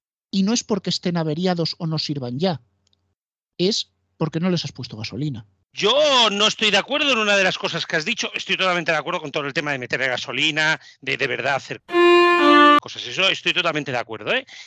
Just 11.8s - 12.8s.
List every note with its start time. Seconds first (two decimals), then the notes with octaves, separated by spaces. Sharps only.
11.91 F4
12.41 D4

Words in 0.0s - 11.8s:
y no es porque estén averiados o no sirvan ya, es porque no les has puesto gasolina. Yo no estoy de acuerdo en una de las cosas que has dicho. Estoy totalmente de acuerdo con todo el tema de meter gasolina, de de verdad hacer